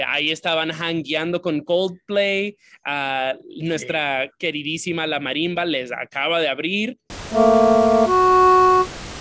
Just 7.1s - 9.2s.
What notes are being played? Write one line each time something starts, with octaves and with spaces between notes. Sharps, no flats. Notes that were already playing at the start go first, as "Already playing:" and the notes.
A3 A#3
F#4